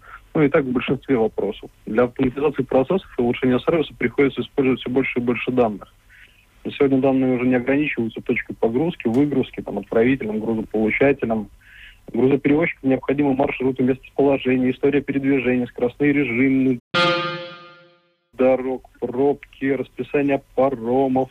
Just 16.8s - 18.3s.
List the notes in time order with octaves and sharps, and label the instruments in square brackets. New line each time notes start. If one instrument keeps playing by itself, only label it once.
[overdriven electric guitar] F3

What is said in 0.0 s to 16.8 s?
Ну и так в большинстве вопросов. Для автоматизации процессов и улучшения сервиса приходится использовать все больше и больше данных. На сегодня данные уже не ограничиваются точкой погрузки, выгрузки, там, отправителем, грузополучателем. Грузоперевозчикам необходимы маршруты, местоположение, история передвижения, скоростные режимы